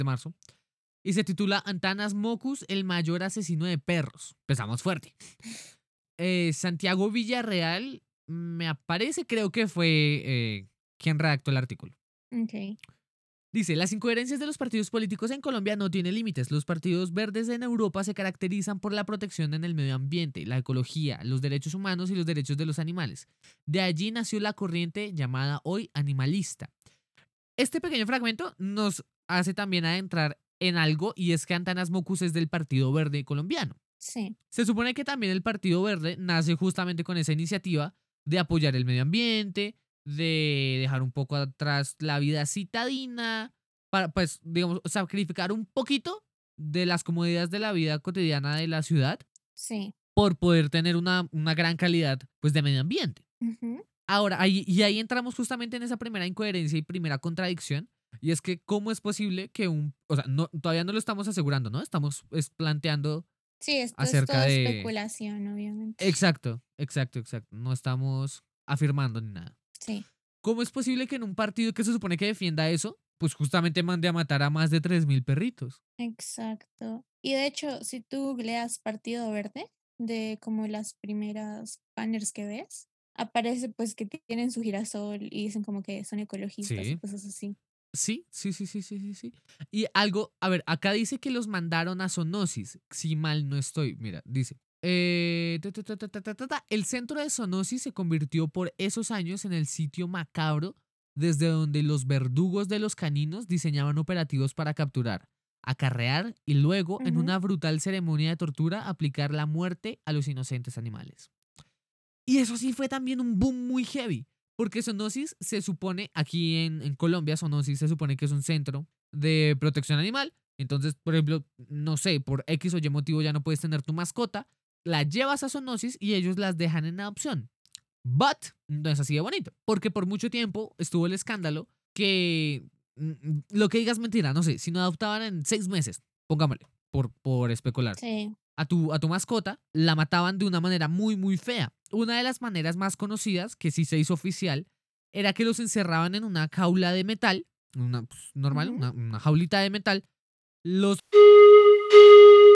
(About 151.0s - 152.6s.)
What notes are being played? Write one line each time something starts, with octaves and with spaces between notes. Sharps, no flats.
G#4
G#4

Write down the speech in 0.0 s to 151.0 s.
marzo, y se titula Antanas Mocus, el mayor asesino de perros. Empezamos fuerte. Eh, Santiago Villarreal me aparece, creo que fue eh, quien redactó el artículo. Okay. Dice, las incoherencias de los partidos políticos en Colombia no tienen límites. Los partidos verdes en Europa se caracterizan por la protección en el medio ambiente, la ecología, los derechos humanos y los derechos de los animales. De allí nació la corriente llamada hoy animalista. Este pequeño fragmento nos hace también adentrar en algo y es que Antanas Mocus es del Partido Verde colombiano. Sí. Se supone que también el Partido Verde nace justamente con esa iniciativa de apoyar el medio ambiente, de dejar un poco atrás la vida citadina, para, pues, digamos, sacrificar un poquito de las comodidades de la vida cotidiana de la ciudad. Sí. Por poder tener una, una gran calidad, pues, de medio ambiente. Ahora, ahí, y ahí entramos justamente en esa primera incoherencia y primera contradicción. Y es que, ¿cómo es posible que un. O sea, no, todavía no lo estamos asegurando, ¿no? Estamos planteando. Sí, esto acerca es de especulación, obviamente. Exacto, exacto, exacto. No estamos afirmando ni nada. Sí. ¿Cómo es posible que en un partido que se supone que defienda eso, pues justamente mande a matar a más de 3.000 perritos? Exacto. Y de hecho, si tú googleas Partido Verde, de como las primeras banners que ves, aparece pues que tienen su girasol y dicen como que son ecologistas y cosas así. Sí, sí, sí, sí, sí, sí, sí. Y algo, a ver, acá dice que los mandaron a Sonosis, si mal no estoy. Mira, dice, Eh, el centro de zoonosis se convirtió por esos años en el sitio macabro desde donde los verdugos de los caninos diseñaban operativos para capturar, acarrear y luego, en una brutal ceremonia de tortura, aplicar la muerte a los inocentes animales. Y eso sí fue también un boom muy heavy, porque Zoonosis se supone, aquí en, en Colombia, Zoonosis se supone que es un centro de protección animal. Entonces, por ejemplo, no sé, por X o Y motivo ya no puedes tener tu mascota, la llevas a Zoonosis y ellos las dejan en adopción. But no es así de bonito, porque por mucho tiempo estuvo el escándalo que mm, lo que digas mentira, no sé, si no adoptaban en seis meses, pongámosle, por, por especular. A tu, a tu mascota la mataban de una manera muy, muy fea. Una de las maneras más conocidas, que sí se hizo oficial, era que los encerraban en una jaula de metal, una pues, normal, una, jaulita de metal. Los